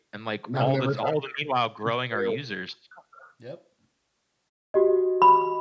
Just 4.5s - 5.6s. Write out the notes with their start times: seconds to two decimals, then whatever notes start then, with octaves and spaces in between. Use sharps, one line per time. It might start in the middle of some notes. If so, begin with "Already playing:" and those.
4.74 F#4 G4 D#5
5.22 B5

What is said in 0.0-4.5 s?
And like No, all there was- the all the meanwhile growing our users. yep,